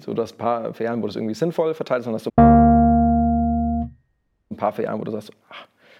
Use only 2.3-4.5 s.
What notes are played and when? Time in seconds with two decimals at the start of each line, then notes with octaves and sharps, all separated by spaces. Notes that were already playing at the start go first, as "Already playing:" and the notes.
2.38 D2 A#3 F5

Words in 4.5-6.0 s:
ein paar Ferialen, wo du sagst, ach,